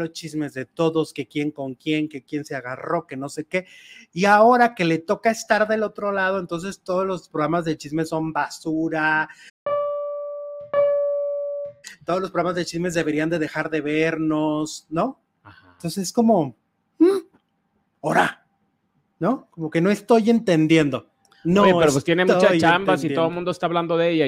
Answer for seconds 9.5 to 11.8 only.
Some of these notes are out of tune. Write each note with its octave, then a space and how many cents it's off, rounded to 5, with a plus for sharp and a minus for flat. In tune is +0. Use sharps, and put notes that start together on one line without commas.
D5 -20
D5 -40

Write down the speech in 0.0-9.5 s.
los chismes de todos, que quién con quién, que quién se agarró, que no sé qué. Y ahora que le toca estar del otro lado, entonces todos los programas de chismes son basura,